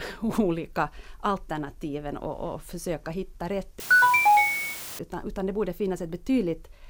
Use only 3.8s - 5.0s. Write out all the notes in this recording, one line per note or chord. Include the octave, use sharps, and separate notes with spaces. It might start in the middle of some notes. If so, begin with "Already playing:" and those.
F#6
B5
D7
G#5
C#7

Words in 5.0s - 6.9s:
Utan, utan det borde finnas ett betydligt